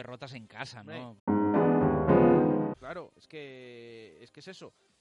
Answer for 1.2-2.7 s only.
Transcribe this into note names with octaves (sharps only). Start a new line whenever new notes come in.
G#2
E3 G#3 B3 D4
D#2
C#3 F3 G#3 B3
D#3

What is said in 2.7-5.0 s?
Claro, es que es que es eso.